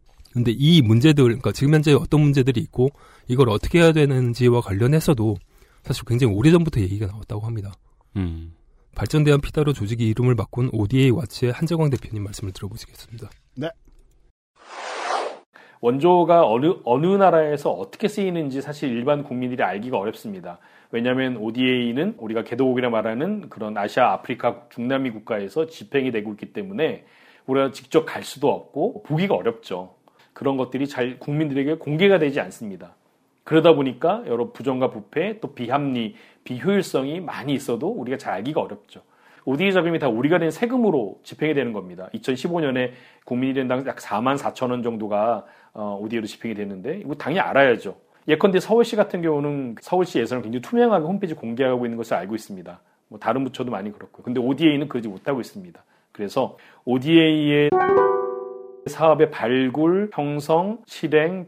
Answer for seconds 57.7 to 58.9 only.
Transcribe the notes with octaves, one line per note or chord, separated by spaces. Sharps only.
F#4
G5
G4
B4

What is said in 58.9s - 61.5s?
사업의 발굴, 형성, 실행,